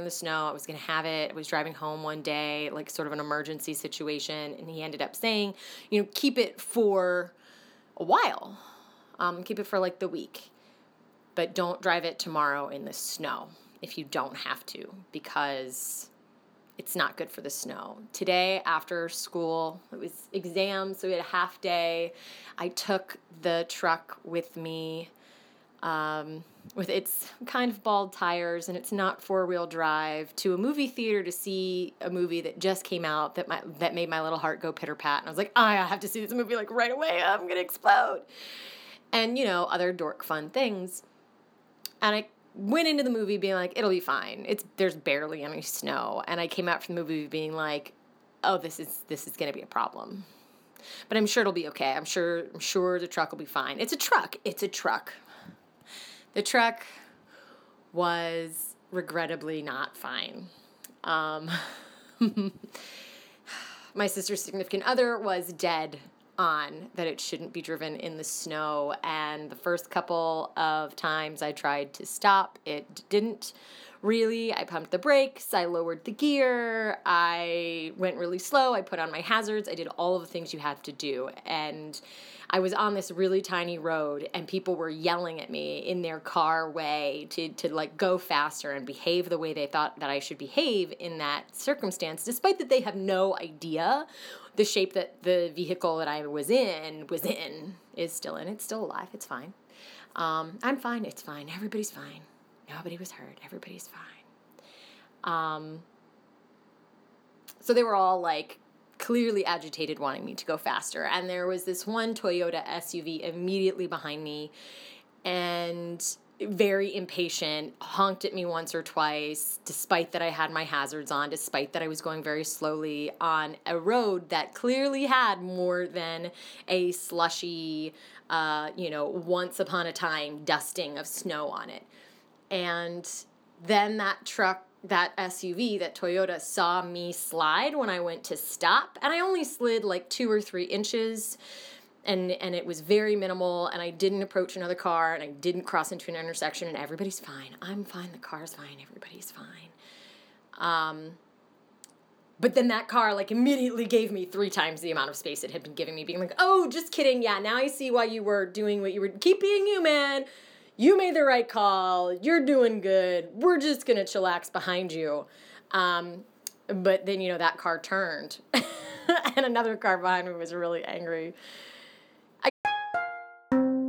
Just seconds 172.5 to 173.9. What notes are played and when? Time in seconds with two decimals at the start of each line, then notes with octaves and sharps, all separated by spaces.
172.65 G#5
172.94 F5
173.52 C4